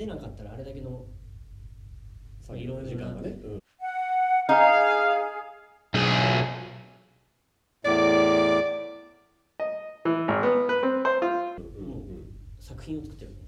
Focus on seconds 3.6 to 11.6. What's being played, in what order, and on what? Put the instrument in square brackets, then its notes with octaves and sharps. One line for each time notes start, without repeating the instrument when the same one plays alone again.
[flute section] F#5
[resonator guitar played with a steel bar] D#4 [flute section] G#4 [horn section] F5
[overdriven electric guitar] B1 G#4
[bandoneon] E2 A2 D6 [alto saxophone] D5
[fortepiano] D#5
E3
G#1
B3
B4
C4
C5
F4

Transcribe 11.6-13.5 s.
もう作品を作ってる